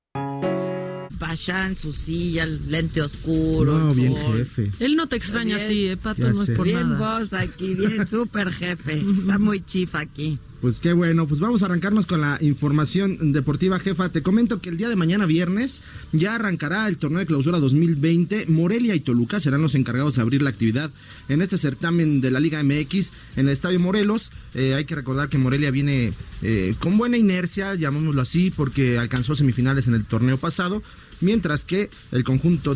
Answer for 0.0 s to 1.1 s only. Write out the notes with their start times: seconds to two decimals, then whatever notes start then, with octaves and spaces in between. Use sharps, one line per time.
0.15 C#3 G#5
0.42 F#3 C#4 E4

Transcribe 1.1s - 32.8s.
Pasha en su silla, lente oscuro. No, bien jefe. Él no te extraña a ti, eh, Pato, no es por bien nada. vos aquí, bien súper jefe. Está muy chifa aquí. Pues qué bueno, pues vamos a arrancarnos con la información deportiva, jefa. Te comento que el día de mañana viernes ya arrancará el torneo de clausura 2020. Morelia y Toluca serán los encargados de abrir la actividad en este certamen de la Liga MX en el Estadio Morelos. Eh, hay que recordar que Morelia viene eh, con buena inercia, llamémoslo así, porque alcanzó semifinales en el torneo pasado mientras que el conjunto